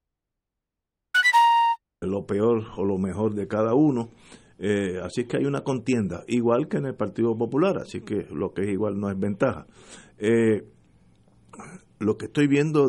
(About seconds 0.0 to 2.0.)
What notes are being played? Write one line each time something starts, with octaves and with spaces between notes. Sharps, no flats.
F#6
B6
A#5